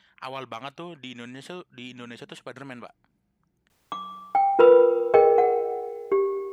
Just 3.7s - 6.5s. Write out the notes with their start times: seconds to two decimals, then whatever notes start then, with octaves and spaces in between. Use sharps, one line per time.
3.92 D6
4.35 G5
4.59 F4 A#4 B4 B5 D#6
5.14 G#4 A#4 D#5 G5
5.38 F#5
6.12 G4